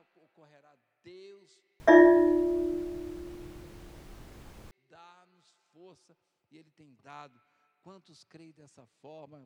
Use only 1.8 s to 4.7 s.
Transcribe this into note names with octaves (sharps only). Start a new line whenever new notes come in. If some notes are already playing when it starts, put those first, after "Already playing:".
D#4 F4 D5 E5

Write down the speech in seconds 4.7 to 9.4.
dá-nos força e Ele tem dado Quantos creem dessa forma?